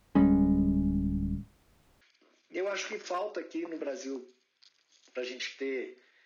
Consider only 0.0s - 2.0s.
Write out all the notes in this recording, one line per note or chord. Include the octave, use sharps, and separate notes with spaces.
D1 G3 G#3 C#4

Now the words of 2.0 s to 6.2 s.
Eu acho que falta aqui no Brasil para a gente ter